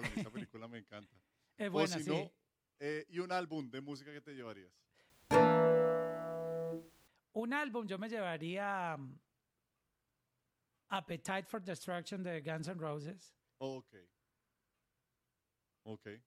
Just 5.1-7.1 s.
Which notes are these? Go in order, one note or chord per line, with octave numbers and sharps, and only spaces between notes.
E3 A#3 D4